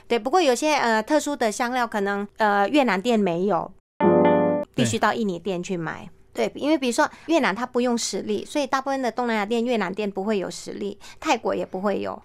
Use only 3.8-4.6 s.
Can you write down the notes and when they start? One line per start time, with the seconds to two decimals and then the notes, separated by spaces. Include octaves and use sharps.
4.00 G2 F3 G#3 B3 D4 F4
4.25 D4